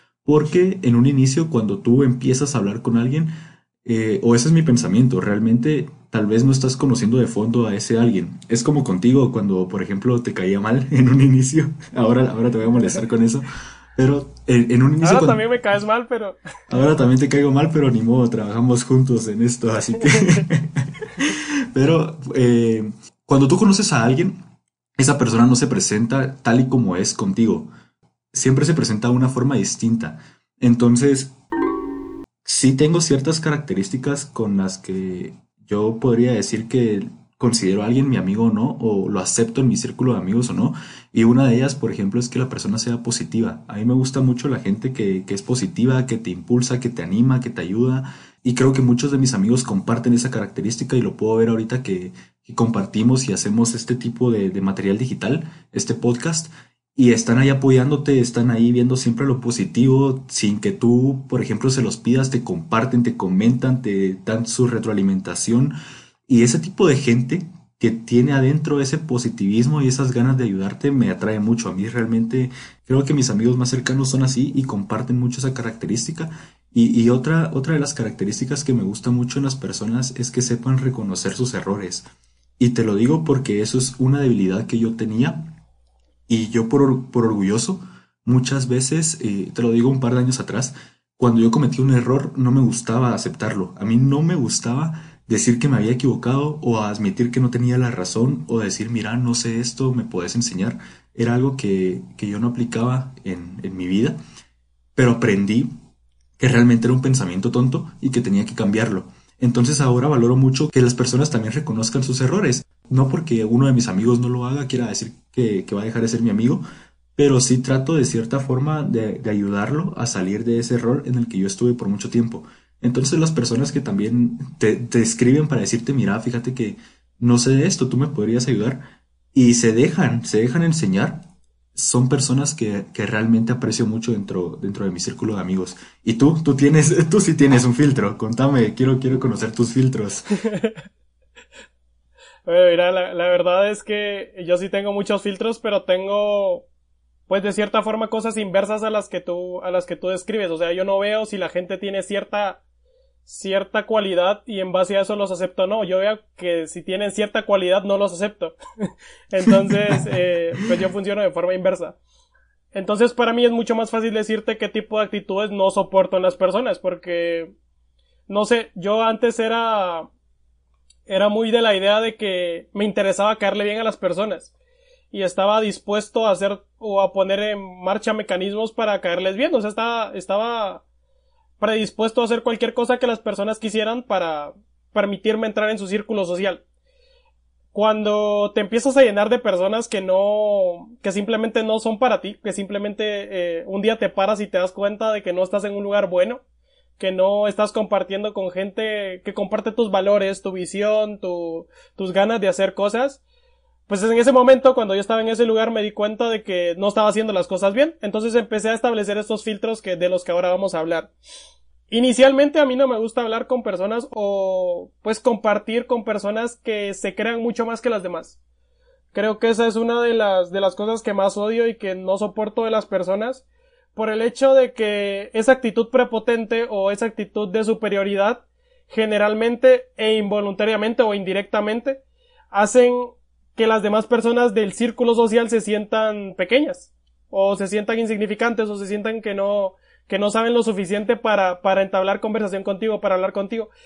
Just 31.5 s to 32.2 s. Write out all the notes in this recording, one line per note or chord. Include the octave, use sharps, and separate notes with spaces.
C#4 E4 F#4 G4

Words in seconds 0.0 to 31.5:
porque en un inicio cuando tú empiezas a hablar con alguien, eh, o ese es mi pensamiento, realmente tal vez no estás conociendo de fondo a ese alguien. Es como contigo cuando, por ejemplo, te caía mal en un inicio, ahora, ahora te voy a molestar con eso, pero en, un inicio... Ahora también me caes mal, pero... Ahora también te caigo mal, pero ni modo, trabajamos juntos en esto, así que... pero eh, cuando tú conoces a alguien, esa persona no se presenta tal y como es contigo. Siempre se presenta de una forma distinta. Entonces,